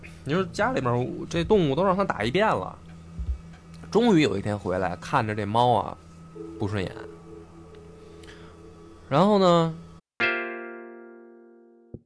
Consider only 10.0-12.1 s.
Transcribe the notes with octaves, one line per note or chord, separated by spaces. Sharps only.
A#3 F4 G4 C5 E5